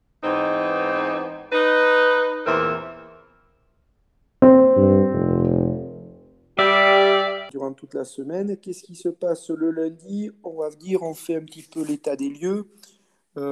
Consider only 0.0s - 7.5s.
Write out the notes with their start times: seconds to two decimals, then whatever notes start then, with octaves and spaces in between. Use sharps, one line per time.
0.23 G#2 E3 B3 C4 D#4
1.52 D#4 B4
2.46 E2 A#2 E3 C4 A#4 E5
4.42 C4
4.77 G2
5.13 F1
6.59 G3 G4 D5 E5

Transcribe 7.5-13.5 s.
durant toute la semaine, qu'est-ce qui se passe le lundi? On va dire, on fait un petit peu l'état des lieux.